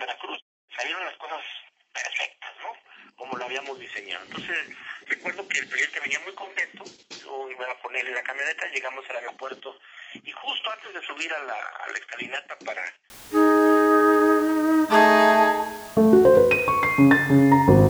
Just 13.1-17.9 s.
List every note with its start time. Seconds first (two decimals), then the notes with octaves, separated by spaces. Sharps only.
13.33 D#4 G#4
14.91 A3 D#4 G#4 A5
15.97 A3
16.13 F#4
16.25 C5
16.37 B4
16.51 D#7
16.68 C#6
16.83 C7
16.98 C#3
17.11 A6
17.30 C#3
17.52 A#5
17.68 G#1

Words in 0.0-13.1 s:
Veracruz. Salieron las cosas perfectas, ¿no? Como lo habíamos diseñado. Entonces, recuerdo que el presidente venía muy contento, yo iba a ponerle la camioneta, llegamos al aeropuerto y justo antes de subir a la escalinata para